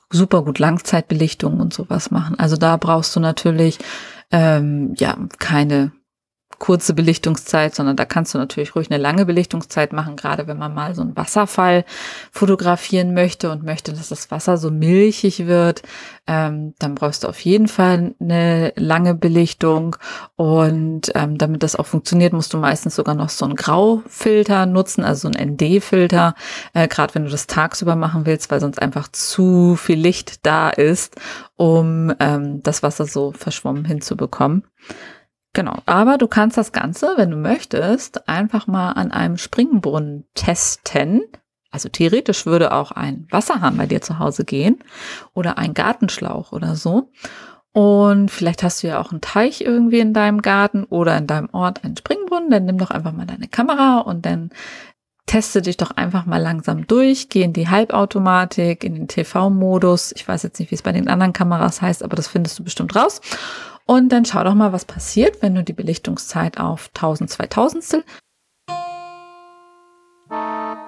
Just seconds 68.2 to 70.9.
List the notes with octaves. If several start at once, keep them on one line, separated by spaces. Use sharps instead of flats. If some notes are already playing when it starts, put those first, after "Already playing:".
F4
A3 D#4 A4